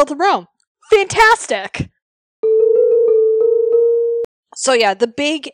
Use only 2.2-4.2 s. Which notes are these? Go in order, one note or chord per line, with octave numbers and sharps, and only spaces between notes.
A4
A#4
B4
A#4
A4
A#4
A#4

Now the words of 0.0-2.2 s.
to Rome. Fantastic.